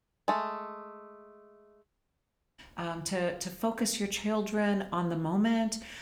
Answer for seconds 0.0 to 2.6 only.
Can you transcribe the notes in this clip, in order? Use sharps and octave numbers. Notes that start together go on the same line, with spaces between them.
G#3 A3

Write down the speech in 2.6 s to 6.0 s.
um, to, to focus your children on the moment,